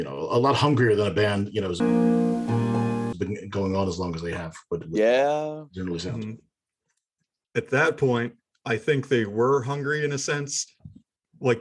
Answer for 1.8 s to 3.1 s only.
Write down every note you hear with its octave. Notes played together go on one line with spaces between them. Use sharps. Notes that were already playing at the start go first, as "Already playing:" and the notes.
Already playing: F3 A#3 D4 G#5
A#2 G3 D4 G#5
G#5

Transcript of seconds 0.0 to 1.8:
know, a lot hungrier than a band, you know, has